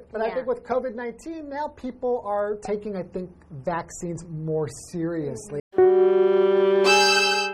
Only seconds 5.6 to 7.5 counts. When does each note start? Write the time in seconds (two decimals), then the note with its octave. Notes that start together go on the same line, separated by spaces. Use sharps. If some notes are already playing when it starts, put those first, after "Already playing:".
5.78 G3 F#4
6.83 G#4 E6 G6